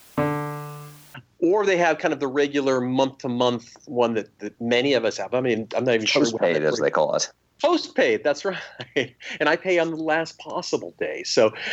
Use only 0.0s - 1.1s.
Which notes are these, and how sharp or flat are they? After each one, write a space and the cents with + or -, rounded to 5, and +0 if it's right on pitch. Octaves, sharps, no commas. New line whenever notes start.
D3 +5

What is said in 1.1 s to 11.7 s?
or they have kind of the regular month to month one that, that many of us have. I mean, I'm not even Postpaid, sure. Postpaid, as they call it. Postpaid, that's right. And I pay on the last possible day. So,